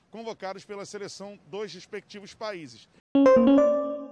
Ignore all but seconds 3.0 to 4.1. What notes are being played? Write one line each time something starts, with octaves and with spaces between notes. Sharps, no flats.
C#4
C5
A#3
C#4
D5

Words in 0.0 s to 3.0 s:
convocados pela seleção dos respectivos países.